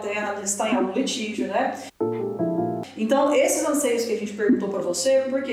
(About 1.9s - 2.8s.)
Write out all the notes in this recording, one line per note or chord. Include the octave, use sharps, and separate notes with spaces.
A#2 A4
G#3 G4
F3 E4
A#2 F4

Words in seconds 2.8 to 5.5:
Então, esses anseios que a gente perguntou para você, por quê?